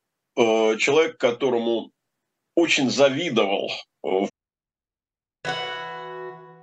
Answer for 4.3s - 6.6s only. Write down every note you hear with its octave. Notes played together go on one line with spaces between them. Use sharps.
E3 F#4 F#5